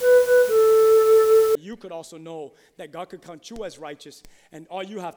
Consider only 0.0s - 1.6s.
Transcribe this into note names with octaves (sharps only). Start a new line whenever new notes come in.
B4
B4
A4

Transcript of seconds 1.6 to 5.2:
you could also know that God could count you as righteous, and all you have